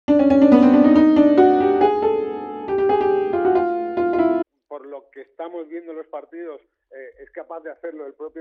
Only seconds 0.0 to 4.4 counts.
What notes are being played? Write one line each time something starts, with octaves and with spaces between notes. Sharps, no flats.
D4
C#4
C#4
D4
B3
C4
D4
D#4
D#4
D4
F#4
G4
G#4
A4
G4
G4
G#4
G4
F4
F#4
F4
F4
F4
E4